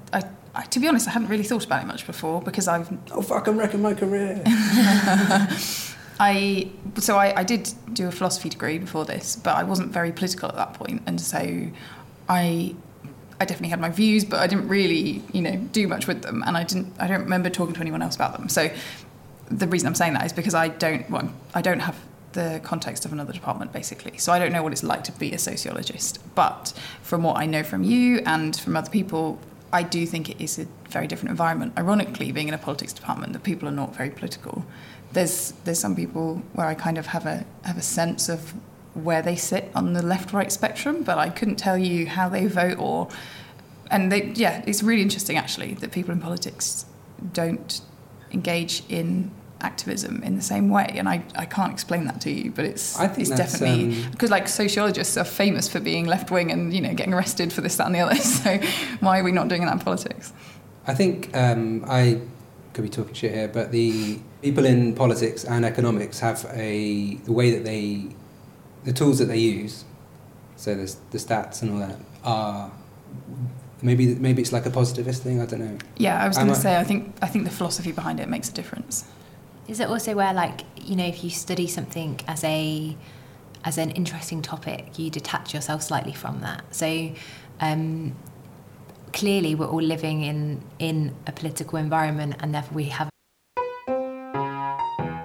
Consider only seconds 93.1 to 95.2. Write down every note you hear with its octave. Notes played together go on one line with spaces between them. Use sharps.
B4
C4
C#3
A#5
E2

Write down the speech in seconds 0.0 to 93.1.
I, I to be honest, I hadn't really thought about it much before because I've Oh fuck! I'm wrecking my career. I so I, I did do a philosophy degree before this, but I wasn't very political at that point, and so I I definitely had my views, but I didn't really you know do much with them, and I didn't I don't remember talking to anyone else about them. So the reason I'm saying that is because I don't well, I don't have the context of another department basically, so I don't know what it's like to be a sociologist. But from what I know from you and from other people. I do think it is a very different environment. Ironically, being in a politics department, that people are not very political there's there's some people where I kind of have a have a sense of where they sit on the left right spectrum, but I couldn't tell you how they vote or and they yeah, it's really interesting actually that people in politics don't engage in activism in the same way and I, I can't explain that to you but it's I think it's definitely um, because like sociologists are famous for being left wing and you know getting arrested for this that and the other so why are we not doing that in politics? I think um, I could be talking shit here, but the people in politics and economics have a the way that they, the tools that they use, So there's the stats and all that are maybe maybe it's like a positivist thing. I don't know. Yeah, I was going to say I think I think the philosophy behind it makes a difference. Is it also where, like, you know, if you study something as a as an interesting topic, you detach yourself slightly from that. So, um, clearly, we're all living in in a political environment, and therefore we have